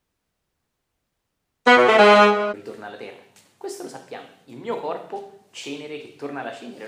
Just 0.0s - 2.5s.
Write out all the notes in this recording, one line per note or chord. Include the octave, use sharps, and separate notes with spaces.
B3
B2
A3
G#3